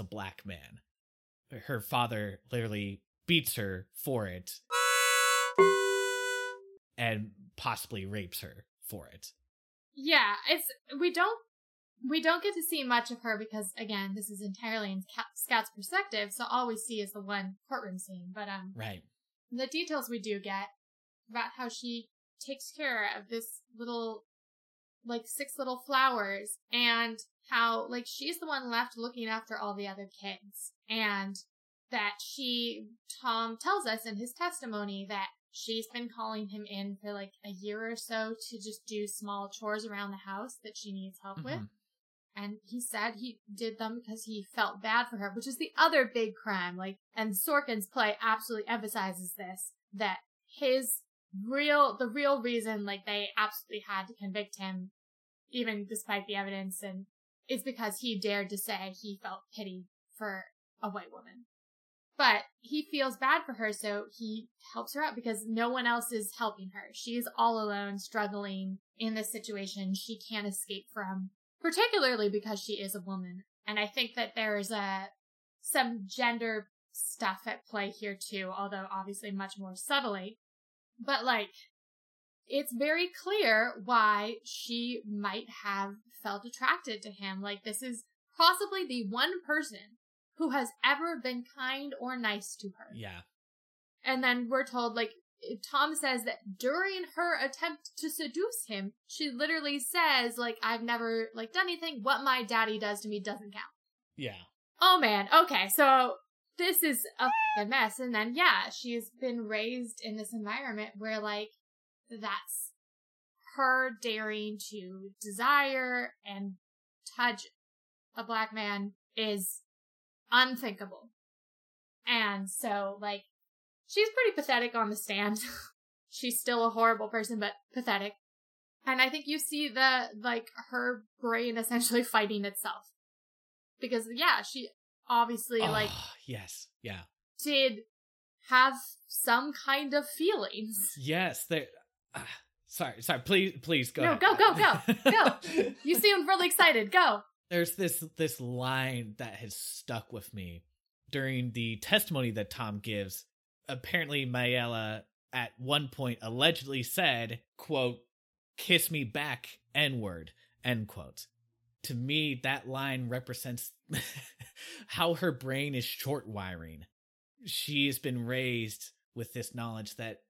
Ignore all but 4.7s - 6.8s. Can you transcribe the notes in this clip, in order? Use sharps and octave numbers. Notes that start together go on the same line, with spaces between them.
B4 C#5 E6
G4 B4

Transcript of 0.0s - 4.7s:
a black man. Her father literally beats her for it